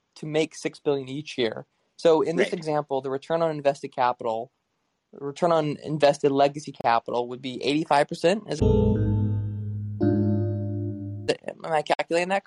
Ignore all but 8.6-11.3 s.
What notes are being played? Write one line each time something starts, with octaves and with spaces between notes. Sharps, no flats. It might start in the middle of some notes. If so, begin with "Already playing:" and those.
A#1 F#2 G#3 B3 A4
G#2
G#2 D4 F4